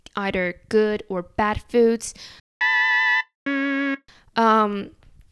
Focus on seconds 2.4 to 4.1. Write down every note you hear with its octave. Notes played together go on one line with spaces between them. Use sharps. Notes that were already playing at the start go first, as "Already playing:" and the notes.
A5 B5
C#4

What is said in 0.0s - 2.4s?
either good or bad foods.